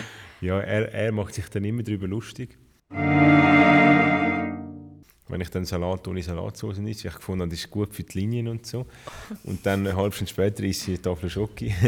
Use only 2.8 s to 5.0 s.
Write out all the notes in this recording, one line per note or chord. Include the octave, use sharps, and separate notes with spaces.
F#2 D3 A#3 D#4 F5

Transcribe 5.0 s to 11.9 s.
wenn ich dann Salat ohne Salatsauce esse. Ich gefunden, das ist gut für die Linien und so. Und dann eine halbe Stunde später esse ich eine Tafel Schoki.